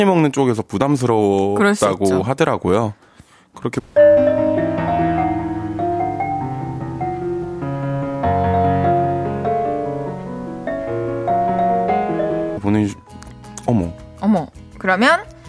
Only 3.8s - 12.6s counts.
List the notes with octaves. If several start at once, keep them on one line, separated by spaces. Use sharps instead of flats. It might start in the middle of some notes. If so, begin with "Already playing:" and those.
G#2 D5
C4
D#5
G#2
E3 E5
E2
F5
E3
G#2 F#5
G#2
G#2
F3 F5
D3 F#5
D3 G5
C3
E2
E2
F3 F#5
F3
F3
C#3
C#3
C#3
F#2 F5
F#2
F5
C#3
F3 F5
F3
G#3
A3 F5
D4
C#3
F#3
B3
E4
C#4 E5
A#2
C#4
F#3 F5
F#3
F5
A#3
G#3 F#5
E3
D#5
E3